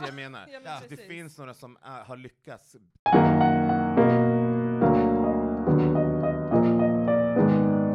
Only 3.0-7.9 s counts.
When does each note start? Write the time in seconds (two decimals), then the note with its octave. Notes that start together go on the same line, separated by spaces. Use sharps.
3.06 G#5
3.12 F#2 D#3 A#3 F#5
3.41 F#5
3.69 F#5
3.97 B2 A#3
4.81 D2 D3 F#3 A#3 F5
5.24 D#5
5.67 D#2 D3 F#3 B3
5.95 D#5
6.23 D#5
6.51 A#2 F3 A#3 D#5
6.79 D#5
7.08 D5
7.36 G#2 D#3 G#3 B3